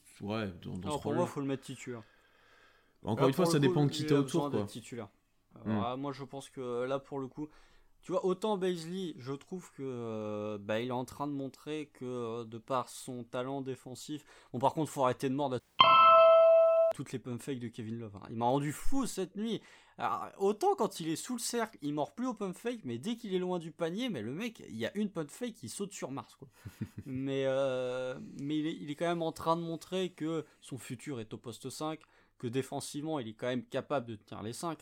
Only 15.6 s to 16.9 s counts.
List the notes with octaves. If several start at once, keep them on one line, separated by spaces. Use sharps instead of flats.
E5 C6